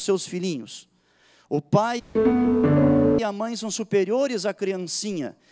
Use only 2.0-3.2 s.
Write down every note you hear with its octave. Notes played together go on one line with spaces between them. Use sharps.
A3
B3
A3
D3 D4
C#4
B3
A3